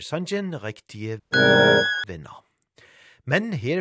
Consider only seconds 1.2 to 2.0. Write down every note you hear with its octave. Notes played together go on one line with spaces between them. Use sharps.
E2 G#2 C3 G3 A#4 F#6 G#6